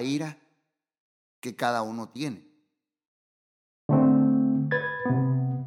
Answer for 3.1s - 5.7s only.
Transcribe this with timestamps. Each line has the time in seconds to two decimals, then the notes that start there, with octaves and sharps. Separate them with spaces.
3.89 D3 A3 C4
4.71 B4 G#6 A6
5.06 C3 B3